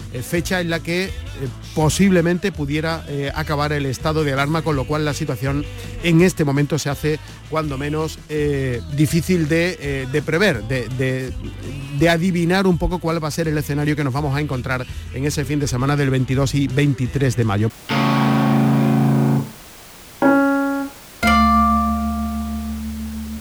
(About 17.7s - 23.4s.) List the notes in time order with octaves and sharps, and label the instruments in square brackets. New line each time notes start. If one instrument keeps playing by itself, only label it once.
[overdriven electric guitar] A2 C#3
[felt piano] C#4
[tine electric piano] D2 A3 [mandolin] D5 F5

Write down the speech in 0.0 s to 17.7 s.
fecha en la que eh, posiblemente pudiera eh, acabar el estado de alarma, con lo cual la situación en este momento se hace cuando menos difícil de, prever, de, de, adivinar un poco cuál va a ser el escenario que nos vamos a encontrar en ese fin de semana del 22 y 23 de mayo.